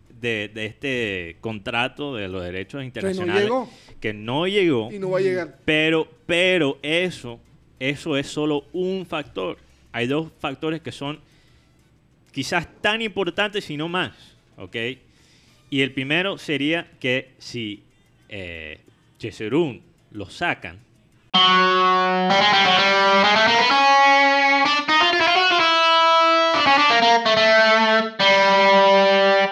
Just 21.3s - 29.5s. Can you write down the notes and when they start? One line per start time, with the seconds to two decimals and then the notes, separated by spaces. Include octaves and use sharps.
21.35 F#3
22.30 G3
22.41 G#3
22.53 G3
22.65 F#3
22.76 G3
23.24 G#3
23.36 A3
23.47 A#3
23.59 B3
23.71 C#4
24.66 D4
24.89 D#4
25.01 F4
25.13 F4
25.21 E4
25.28 F4
25.36 F#4
25.52 F4
25.60 E4
26.54 D4
26.66 C#4
26.78 D4
26.90 A#3
27.02 A#3
27.26 A3
27.37 A3
28.20 G3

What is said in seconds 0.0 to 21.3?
de, este contrato de los derechos internacionales que no llegó, y no va a llegar. Pero, pero eso, eso es solo un factor. Hay dos factores que son quizás tan importantes, si no más, ¿ok? Y el primero sería que si eh, lo sacan